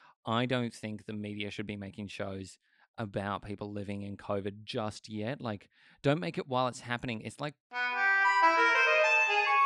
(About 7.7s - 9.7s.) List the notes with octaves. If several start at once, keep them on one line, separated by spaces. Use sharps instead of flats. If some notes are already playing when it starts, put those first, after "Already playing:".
B3
G4
B5
E4
A#4
C5
D#5
A5
G#4
C#6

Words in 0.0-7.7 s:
i don't think the media should be making shows about people living in covid just yet like don't make it while it's happening it's like